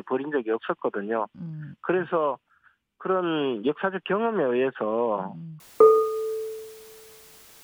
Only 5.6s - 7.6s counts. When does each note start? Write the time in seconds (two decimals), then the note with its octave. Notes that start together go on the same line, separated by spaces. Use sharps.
5.80 A4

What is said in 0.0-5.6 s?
벌인 적이 없었거든요. 음. 그래서 그런 역사적 경험에 의해서 음.